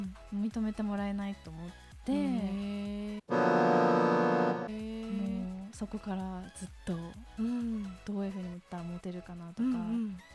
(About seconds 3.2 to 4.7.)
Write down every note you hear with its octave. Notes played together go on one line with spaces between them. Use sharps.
B2 D3 F3 F#3 A#3 B3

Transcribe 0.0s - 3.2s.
認めてもらえないと思って、も